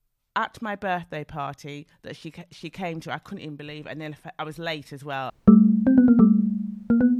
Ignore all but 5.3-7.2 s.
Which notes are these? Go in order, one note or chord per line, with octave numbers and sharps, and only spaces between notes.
G3 A3
C4
B3
A#3
G3 A3
A#3
B3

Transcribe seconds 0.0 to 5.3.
At my birthday party that she she came to, I couldn't even believe. And I was late as well.